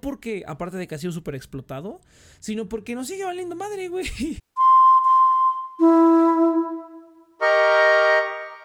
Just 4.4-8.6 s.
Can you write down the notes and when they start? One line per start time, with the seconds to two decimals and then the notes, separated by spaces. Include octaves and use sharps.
4.58 C6
5.05 C6
5.80 E4
7.41 G4 A#4 D#5 A#5 C#6 F6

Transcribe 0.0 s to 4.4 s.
porque, aparte de que ha sido súper explotado, sino porque nos sigue valiendo madre, güey.